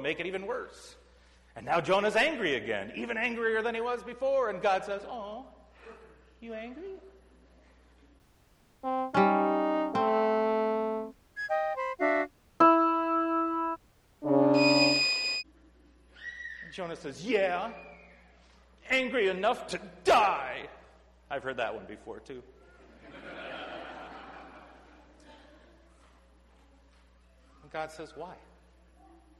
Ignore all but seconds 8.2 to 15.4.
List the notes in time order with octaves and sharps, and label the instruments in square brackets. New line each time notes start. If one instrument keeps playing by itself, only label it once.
[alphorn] C4
[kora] G3 C#4 [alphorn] D#4
[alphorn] A3 [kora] C4
[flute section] G#6
D#5 G5
C5 B5
D4 F#4 E5 F5
[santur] E4
[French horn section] C#3 D4
[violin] D#7